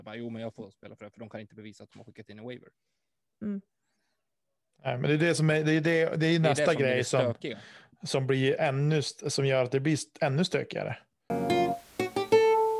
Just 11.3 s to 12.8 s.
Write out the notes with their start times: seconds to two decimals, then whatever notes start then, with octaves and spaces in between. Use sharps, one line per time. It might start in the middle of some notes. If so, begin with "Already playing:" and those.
Already playing: F2 C#3 F#3 A#3
11.50 F4
11.99 F#4
12.16 G4
12.32 A4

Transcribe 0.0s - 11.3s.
Bara, jo, men jag får spela för det, för de kan inte bevisa att de har skickat in en waiver. Nej, men det är det som är, det är, det, det är Det är nästa det som blir grej det som, som blir ännu, som gör att det blir ännu stökigare.